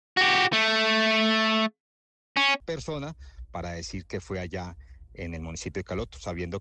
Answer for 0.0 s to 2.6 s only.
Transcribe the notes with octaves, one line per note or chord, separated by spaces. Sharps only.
F#4 G4
A3
C#4